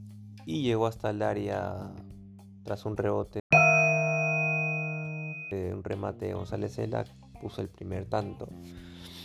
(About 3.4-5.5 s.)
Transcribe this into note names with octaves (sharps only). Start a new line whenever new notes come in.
D#3 E5 F5 E6 D#7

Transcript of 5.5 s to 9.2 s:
de un remate de González Cela, puso el primer tanto.